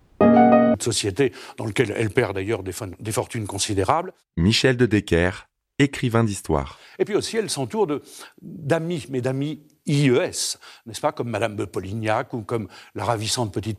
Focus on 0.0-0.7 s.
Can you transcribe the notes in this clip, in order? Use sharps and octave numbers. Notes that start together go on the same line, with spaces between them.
B2 A#3 C#4 G#4 D#5
F#5
D#5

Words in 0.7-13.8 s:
de société dans lesquels elle perd d'ailleurs des, des fortunes considérables. Michel de Decker, écrivain d'histoire. Et puis aussi, elle s'entoure d'amis, mais d'amis IES, n'est-ce pas, comme Madame de Polignac ou comme la ravissante petite